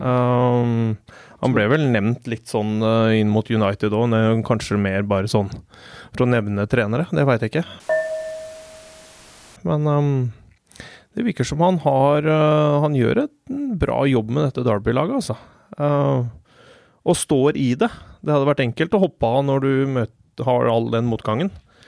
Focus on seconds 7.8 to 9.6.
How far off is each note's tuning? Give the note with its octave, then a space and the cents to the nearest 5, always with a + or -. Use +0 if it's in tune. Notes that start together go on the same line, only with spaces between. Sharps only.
D#5 +35